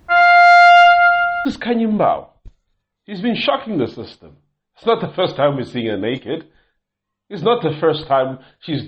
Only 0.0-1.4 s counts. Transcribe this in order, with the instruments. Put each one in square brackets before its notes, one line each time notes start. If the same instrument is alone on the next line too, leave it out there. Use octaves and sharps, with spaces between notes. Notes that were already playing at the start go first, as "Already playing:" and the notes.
[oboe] F5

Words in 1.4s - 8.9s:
is Khanyi Mbau. He's been shocking the system. It's not the first time we're seeing her naked. It's not the first time she's